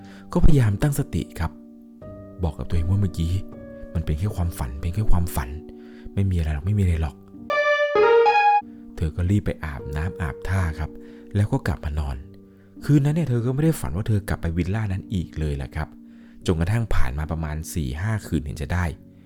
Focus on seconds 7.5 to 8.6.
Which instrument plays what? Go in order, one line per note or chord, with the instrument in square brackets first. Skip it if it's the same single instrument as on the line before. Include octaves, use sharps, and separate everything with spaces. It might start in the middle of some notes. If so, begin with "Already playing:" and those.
Already playing: [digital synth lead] D5
G#4
A#4
G#5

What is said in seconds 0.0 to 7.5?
ก็พยายามตั้งสติครับบอกกับตัวเองว่าเมื่อกี้มันเป็นแค่ความฝัน เป็นแค่ความฝันไม่มีอะไรหรอก ไม่มีอะไรหรอก